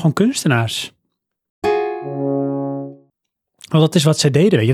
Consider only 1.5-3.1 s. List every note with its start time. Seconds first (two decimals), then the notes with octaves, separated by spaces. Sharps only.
1.64 F4 F#4 G#4
2.04 C#3